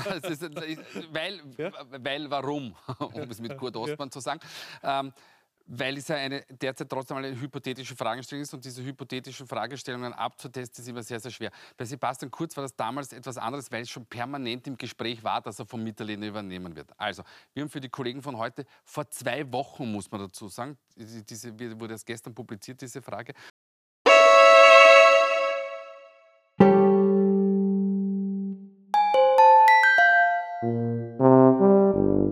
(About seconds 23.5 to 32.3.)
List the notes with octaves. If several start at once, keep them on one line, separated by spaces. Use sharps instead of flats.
C#5 E5
G3 G4 A4 C#5
G#5
C5
A5
B6
G6
F5
A#2
C3
G3
G1